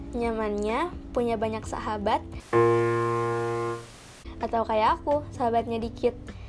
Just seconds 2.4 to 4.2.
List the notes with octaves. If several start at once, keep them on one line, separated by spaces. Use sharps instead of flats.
A#2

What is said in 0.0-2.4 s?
Nyamannya punya banyak sahabat